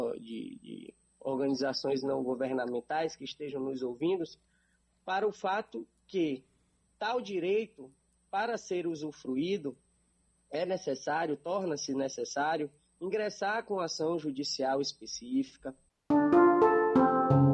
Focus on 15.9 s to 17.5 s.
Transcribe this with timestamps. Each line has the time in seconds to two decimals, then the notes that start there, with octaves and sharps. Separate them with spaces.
16.10 D4
16.33 F4
16.62 A4
16.96 C4
17.30 C#3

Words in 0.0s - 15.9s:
de, de organizações não governamentais que estejam nos ouvindo, para o fato que tal direito, para ser usufruído, é necessário, torna-se necessário, ingressar com ação judicial específica,